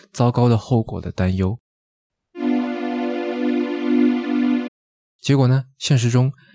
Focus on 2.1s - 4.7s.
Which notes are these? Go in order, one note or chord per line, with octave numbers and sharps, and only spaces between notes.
B3 D4 F4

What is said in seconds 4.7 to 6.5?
结果呢？现实中